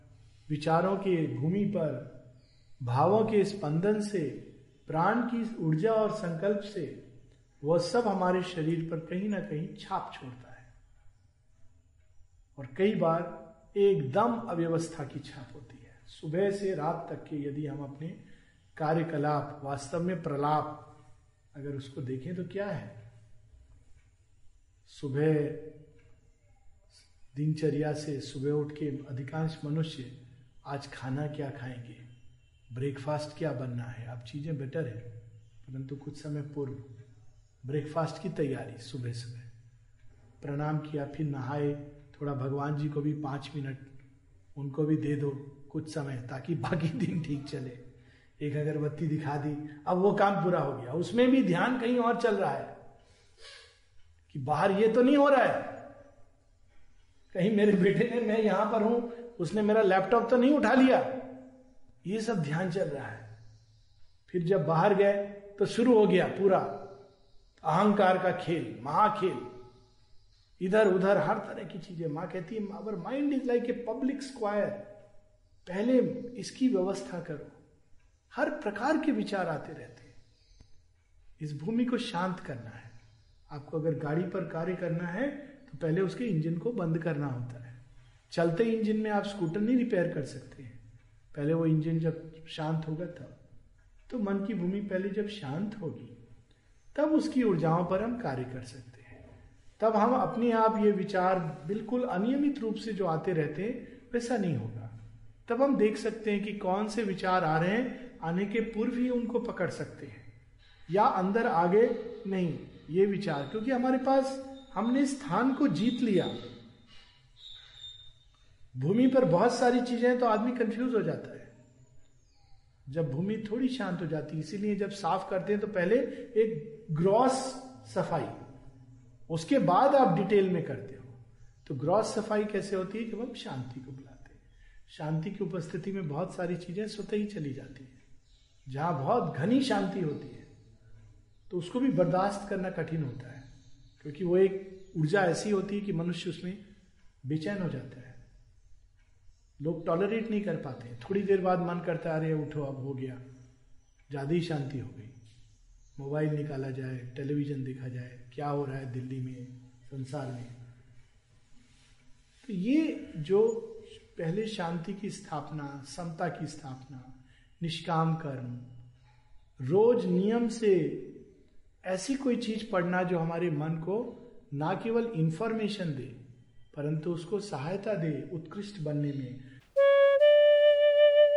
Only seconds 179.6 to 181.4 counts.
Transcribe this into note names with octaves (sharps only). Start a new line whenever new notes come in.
C#5
D5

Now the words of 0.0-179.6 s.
विचारों के भूमि पर, भावों के स्पंदन से, प्राण की ऊर्जा और संकल्प से वह सब हमारे शरीर पर कहीं ना कहीं छाप छोड़ता है। और कई बार एकदम अव्यवस्था की छाप होती है। सुबह से रात तक के यदि हम अपने कार्यकलाप, वास्तव में प्रलाप अगर उसको देखें तो क्या है? सुबह दिनचर्या से सुबह उठ के अधिकांश मनुष्य आज खाना क्या खाएँगे? ब्रेकफास्ट क्या बनना है? अब चीज़ें बेटर है, परंतु कुछ समय पूर्व ब्रेकफास्ट की तैयारी सुबह सुबह प्रणाम किया, फिर नहाए थोड़ा भगवान जी को भी पाँच मिनट उनको भी दे दो कुछ समय ताकि बाकी दिन ठीक चले। एक अगरबत्ती दिखा दी, अब वो काम पूरा हो गया। उसमें भी ध्यान कहीं और चल रहा है कि बाहर ये तो नहीं हो रहा है। कहीं मेरे बेटे ने, मैं यहाँ पर हूँ, उसने मेरा लैपटॉप तो नहीं उठा लिया। ये सब ध्यान चल रहा है। फिर जब बाहर गए तो शुरू हो गया पूरा अहंकार का खेल, महाखेल। इधर उधर हर तरह की चीज़ें। माँ कहती है our mind is like a public square पहले इसकी व्यवस्था करो। हर प्रकार के विचार आते रहते हैं। इस भूमि को शांत करना है। आपको अगर गाड़ी पर कार्य करना है तो पहले उसके इंजन को बंद करना होता है। चलते इंजन में आप स्कूटर नहीं रिपेयर कर सकते हैं। पहले वो इंजन जब शांत होगा तब। तो मन की भूमि पहले जब शांत होगी, तब उसकी ऊर्जाओं पर हम कार्य कर सकते हैं। तब हम अपने आप ये विचार बिल्कुल अनियमित रूप से जो आते रहते हैं, वैसा नहीं होगा। तब हम देख सकते हैं कि कौन से विचार आ रहे हैं, आने के पूर्व ही उनको पकड़ सकते हैं, या अंदर आगे नहीं, ये विचार। क्योंकि हमारे पास, हमने स्थान को जीत लिया। भूमि पर बहुत सारी चीज़ें हैं तो आदमी कंफ्यूज हो जाता है। जब भूमि थोड़ी शांत हो जाती है, इसीलिए जब साफ़ करते हैं तो पहले एक ग्रॉस सफ़ाई। उसके बाद आप डिटेल में करते हो। तो ग्रॉस सफ़ाई कैसे होती है कि हम शांति को बुलाते हैं। शांति की उपस्थिति में बहुत सारी चीज़ें स्वतः ही चली जाती है। जहाँ बहुत घनी शांति होती है तो उसको भी बर्दाश्त करना कठिन होता है, क्योंकि वो एक ऊर्जा ऐसी होती है कि मनुष्य उसमें बेचैन हो जाता है। लोग टॉलरेट नहीं कर पाते। थोड़ी देर बाद मन करता अरे, उठो, अब हो गया। ज़्यादा ही शांति हो गई। मोबाइल निकाला जाए, टेलीविज़न देखा जाए, क्या हो रहा है दिल्ली में, संसार में। तो ये जो पहले शांति की स्थापना, समता की स्थापना, निष्काम कर्म, रोज नियम से ऐसी कोई चीज़ पढ़ना जो हमारे मन को ना केवल इंफॉर्मेशन दे, परंतु उसको सहायता दे, उत्कृष्ट बनने में,